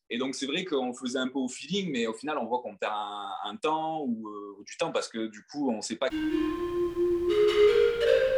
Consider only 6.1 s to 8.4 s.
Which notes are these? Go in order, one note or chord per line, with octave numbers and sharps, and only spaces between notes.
D#4
F4
G#4
G#4
A#4
D5
C5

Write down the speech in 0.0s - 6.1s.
Et donc, c'est vrai qu'on faisait un peu au feeling, mais au final, on voit qu'on perd un, temps ou, du temps parce que du coup, on ne sait pas